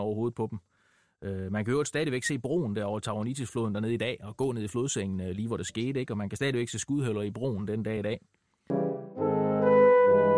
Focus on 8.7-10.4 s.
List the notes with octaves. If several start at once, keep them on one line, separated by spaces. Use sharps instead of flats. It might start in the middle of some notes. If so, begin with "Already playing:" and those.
Already playing: C#3 E3 G3
G#2 D#3 G#3 C4 A4
B4
G2 E3 G#3 B4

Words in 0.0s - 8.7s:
over hovedet på dem. Øh, man kan jo stadigvæk se broen der over Tauronitis-floden dernede i dag, og gå ned i flodsengen øh, lige hvor det skete, ikke? og man kan stadigvæk se skudhuller i broen den dag i dag.